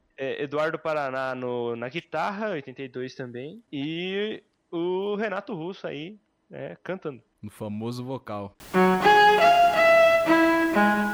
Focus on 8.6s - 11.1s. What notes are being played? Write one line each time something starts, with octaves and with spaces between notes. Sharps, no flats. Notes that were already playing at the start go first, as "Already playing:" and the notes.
F#3
G#4
F5
E5
E4
G#3